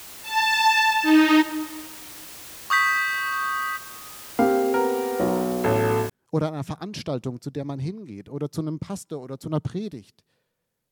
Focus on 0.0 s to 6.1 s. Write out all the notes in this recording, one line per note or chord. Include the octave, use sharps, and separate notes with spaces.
A5
D#4
C#6 D#6 G6 B6
A#3 C4 G4 F5
B3 A#4
B1
A1 A4